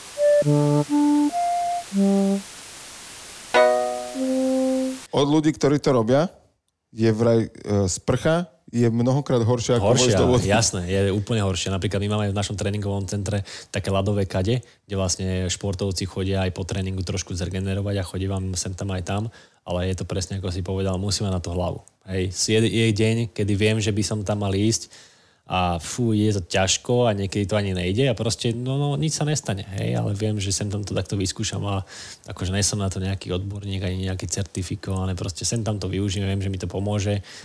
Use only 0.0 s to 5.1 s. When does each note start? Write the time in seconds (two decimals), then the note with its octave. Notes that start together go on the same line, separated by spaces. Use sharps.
0.18 D5
0.44 D3
0.89 D4
1.32 F5
1.92 G3
3.54 B3 F#4 D#5
4.16 C4